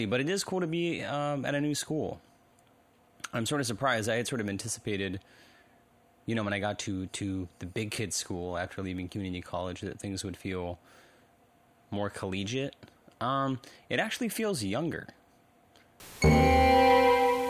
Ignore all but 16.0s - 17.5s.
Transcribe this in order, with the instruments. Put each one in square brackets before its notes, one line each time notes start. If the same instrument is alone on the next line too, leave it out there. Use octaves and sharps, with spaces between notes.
[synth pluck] D#2 C#7 [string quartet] C4 B4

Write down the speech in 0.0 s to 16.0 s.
But it is cool to be um, at a new school. I'm sort of surprised. I had sort of anticipated, you know, when I got to to the big kids school after leaving community college, that things would feel more collegiate. Um, it actually feels younger.